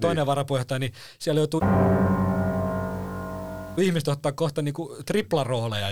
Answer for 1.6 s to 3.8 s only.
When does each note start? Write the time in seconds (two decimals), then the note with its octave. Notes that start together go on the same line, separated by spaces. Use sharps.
1.61 G1 F#2 C3 G5